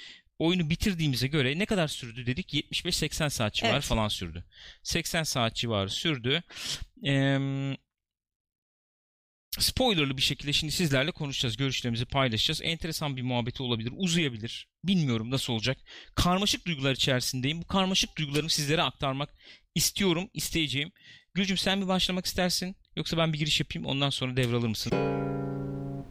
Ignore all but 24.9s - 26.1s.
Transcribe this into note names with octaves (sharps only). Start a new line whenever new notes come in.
C#3 G3 A#4 B4